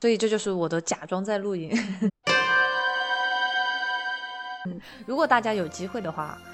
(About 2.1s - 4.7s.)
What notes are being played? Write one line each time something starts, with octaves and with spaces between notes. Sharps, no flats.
C5 D5 F#5 B5 G6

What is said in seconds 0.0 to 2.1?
所以这就是我的假装在露营。